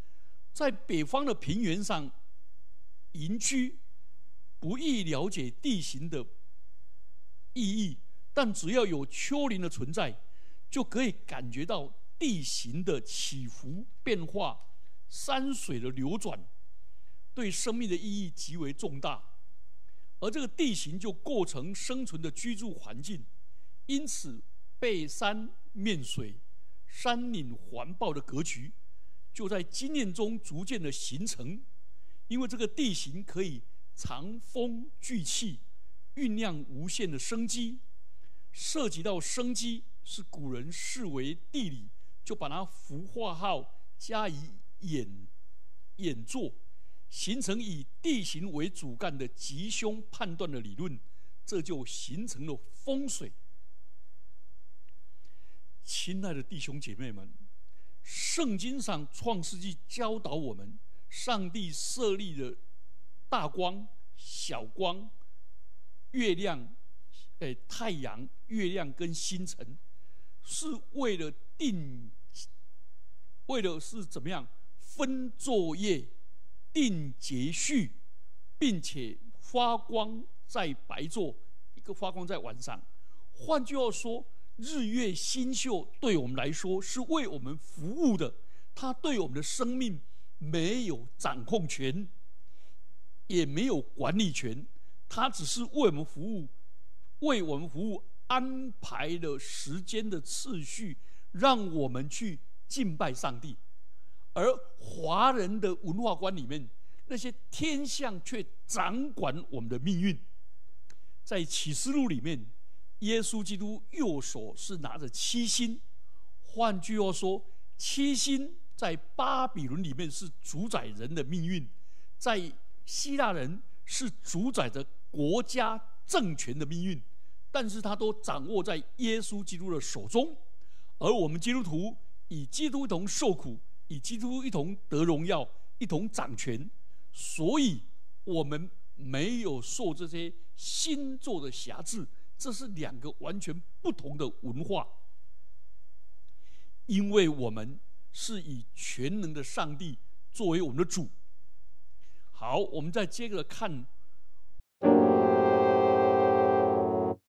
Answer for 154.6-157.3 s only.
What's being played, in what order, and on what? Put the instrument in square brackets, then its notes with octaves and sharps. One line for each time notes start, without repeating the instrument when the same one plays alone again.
[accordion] F#2 A2 F#3 [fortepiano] A#3 D4 C#5 [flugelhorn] G4 [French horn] C5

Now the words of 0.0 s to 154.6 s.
在北方的平原上营居，不易了解地形的意义，但只要有丘陵的存在。就可以感觉到地形的起伏变化，山水的流转，对生命的意义极为重大。而这个地形就构成生存的居住环境，因此背山面水、山岭环抱的格局，就在经验中逐渐的形成。因为这个地形可以藏风聚气，酝酿无限的生机，涉及到生机。是古人视为地理，就把它符化号加以演演作，形成以地形为主干的吉凶判断的理论，这就形成了风水。亲爱的弟兄姐妹们，圣经上创世纪教导我们，上帝设立的大光、小光、月亮、诶太阳、月亮跟星辰。是为了定，为了是怎么样分作业、定节序，并且发光在白昼，一个发光在晚上。换句话说，日月星宿对我们来说是为我们服务的，它对我们的生命没有掌控权，也没有管理权，他只是为我们服务，为我们服务。安排了时间的次序，让我们去敬拜上帝。而华人的文化观里面，那些天象却掌管我们的命运。在启示录里面，耶稣基督右手是拿着七星，换句话说，七星在巴比伦里面是主宰人的命运，在希腊人是主宰着国家政权的命运。但是他都掌握在耶稣基督的手中，而我们基督徒以基督一同受苦，以基督一同得荣耀，一同掌权，所以我们没有受这些星座的辖制，这是两个完全不同的文化，因为我们是以全能的上帝作为我们的主。好，我们再接着看，